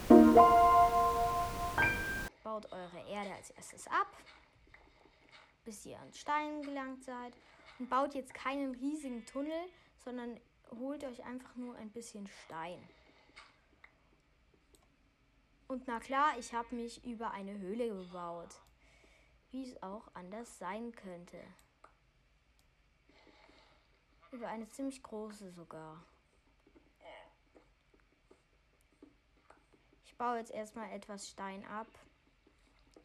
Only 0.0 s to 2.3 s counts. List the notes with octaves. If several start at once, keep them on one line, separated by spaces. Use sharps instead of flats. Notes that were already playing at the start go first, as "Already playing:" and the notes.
A#3 D#4 F4
A#4 F5 C6
G6 D7